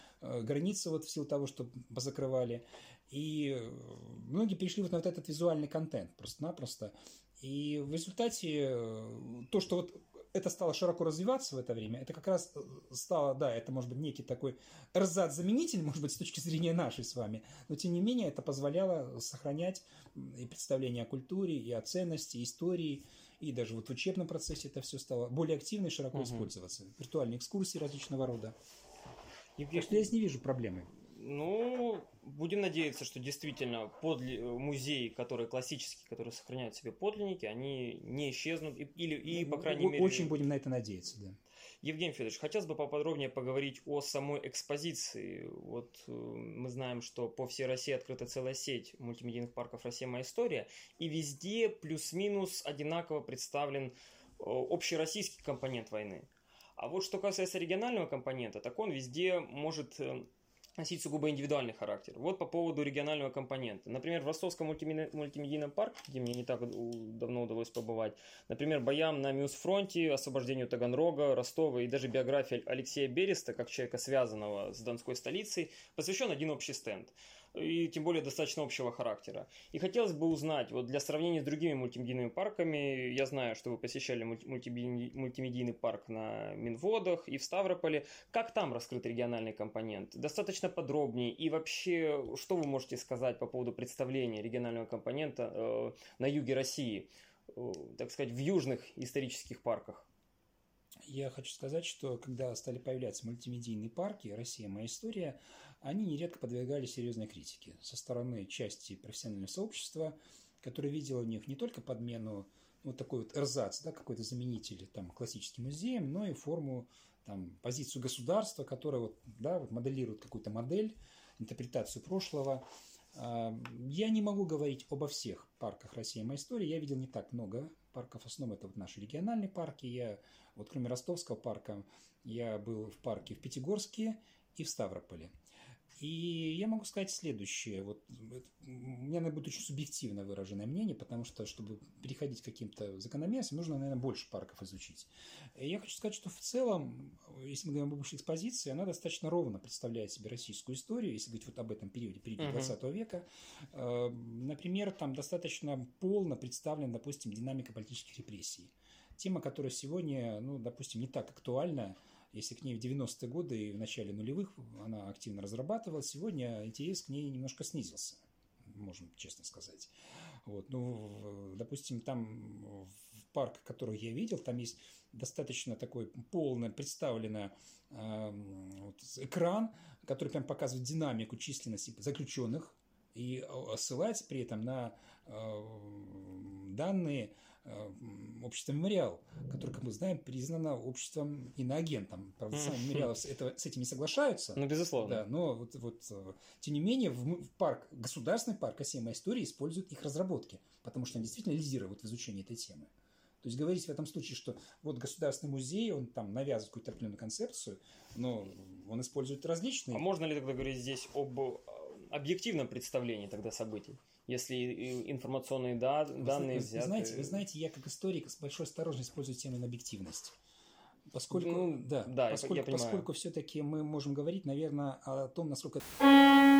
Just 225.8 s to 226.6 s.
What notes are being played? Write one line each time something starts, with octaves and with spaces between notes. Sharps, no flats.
C#4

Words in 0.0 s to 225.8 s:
э, границы вот в силу того, что позакрывали. И э, многие перешли вот на вот этот визуальный контент просто-напросто. И в результате то, что вот это стало широко развиваться в это время, это как раз э, стало, да, это может быть некий такой эрзат-заменитель, может быть, с точки зрения нашей с вами, но тем не менее это позволяло сохранять и представление о культуре, и о ценности, истории, и даже вот в учебном процессе это все стало более активно и широко угу. использоваться. Виртуальные экскурсии различного рода. Евгений... Так что я здесь не вижу проблемы. Ну, будем надеяться, что действительно подли... музеи, которые классические, которые сохраняют в себе подлинники, они не исчезнут. Или, и, по крайней мере... Очень будем на это надеяться, да. Евгений Федорович, хотелось бы поподробнее поговорить о самой экспозиции. Вот э, мы знаем, что по всей России открыта целая сеть мультимедийных парков «Россия. Моя история», и везде плюс-минус одинаково представлен э, общероссийский компонент войны. А вот что касается регионального компонента, так он везде может э, носить сугубо индивидуальный характер. Вот по поводу регионального компонента. Например, в Ростовском мультимедийном парке, где мне не так давно удалось побывать, например, боям на Мьюз-фронте, освобождению Таганрога, Ростова и даже биография Алексея Береста, как человека, связанного с Донской столицей, посвящен один общий стенд и тем более достаточно общего характера. И хотелось бы узнать, вот для сравнения с другими мультимедийными парками, я знаю, что вы посещали мультимедийный парк на Минводах и в Ставрополе, как там раскрыт региональный компонент? Достаточно подробнее и вообще, что вы можете сказать по поводу представления регионального компонента э, на юге России, э, так сказать, в южных исторических парках? Я хочу сказать, что когда стали появляться мультимедийные парки «Россия. Моя история», они нередко подвергали серьезной критике со стороны части профессионального сообщества, которое видело в них не только подмену вот такой вот эрзац, да, какой-то заменитель там, классическим музеям, но и форму, там, позицию государства, которое вот, да, вот моделирует какую-то модель, интерпретацию прошлого. А, я не могу говорить обо всех парках «Россия. Моя история». Я видел не так много парков. В основном это вот наши региональные парки. Я, вот кроме Ростовского парка, я был в парке в Пятигорске и в Ставрополе. И я могу сказать следующее. Вот, у меня, наверное, будет очень субъективно выраженное мнение, потому что, чтобы переходить к каким-то закономерностям, нужно, наверное, больше парков изучить. И я хочу сказать, что в целом, если мы говорим об общей экспозиции, она достаточно ровно представляет себе российскую историю, если говорить вот об этом периоде, периоде 20 uh-huh. века. Э, например, там достаточно полно представлена, допустим, динамика политических репрессий. Тема, которая сегодня, ну, допустим, не так актуальна, если к ней в 90-е годы и в начале нулевых она активно разрабатывалась, сегодня интерес к ней немножко снизился. можем честно сказать. Вот. Ну, допустим, там в парк, который я видел, там есть достаточно такой полно представлено э, вот, экран, который прям показывает динамику численности заключенных и ссылается при этом на э, данные э, общества «Мемориал», которое, как мы знаем, признано обществом иноагентом. Правда, сами «Мемориалы» это, с этим не соглашаются. Ну, безусловно. Да, но вот, вот, э, тем не менее, в, парк, государственный парк «Осема истории» использует их разработки, потому что они действительно лидируют в изучении этой темы. То есть говорить в этом случае, что вот государственный музей, он там навязывает какую-то определенную концепцию, но он использует различные... А можно ли тогда говорить здесь об объективном представлении тогда событий, если информационные да, данные вы, взяты. Вы знаете, вы знаете, я как историк с большой осторожностью использую термин объективность. Поскольку, ну, да, да, поскольку, я, поскольку все-таки мы можем говорить, наверное, о том, насколько